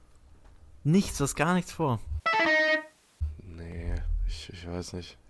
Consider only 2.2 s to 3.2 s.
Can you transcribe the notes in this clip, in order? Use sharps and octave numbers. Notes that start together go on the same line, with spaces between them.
E5
A4
E4
D#4